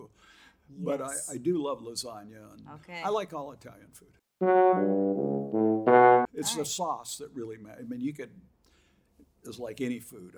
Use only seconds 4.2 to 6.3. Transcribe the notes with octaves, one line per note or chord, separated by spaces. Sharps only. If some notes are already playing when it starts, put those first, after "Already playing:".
F#3
G2
C#2
A2
B2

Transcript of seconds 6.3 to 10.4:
It's All the right. sauce that really matters. I mean, you could it's like any food.